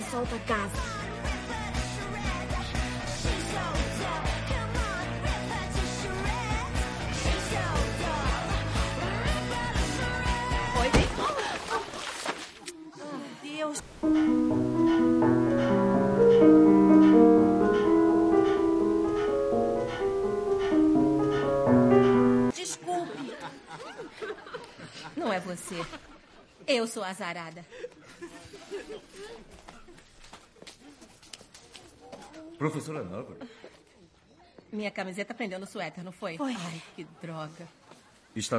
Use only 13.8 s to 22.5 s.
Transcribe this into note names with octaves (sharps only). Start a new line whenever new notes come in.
D#4
B3
B2
E4
B3
B2
C#4
G3
C#3
A#4
D#4
G3
D#4
A#3
A#2
G#3
E4
G#3
G4
E4
G#3
G#4
C#4
A#2
B4
G4
G#3
G4
D#4
C#3
G#4
C#4
B2
G4
B3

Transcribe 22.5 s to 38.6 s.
desculpe. Não é você. Eu sou azarada. Professora Nova, Minha camiseta prendeu no suéter, não foi? Foi. Ai, que droga. está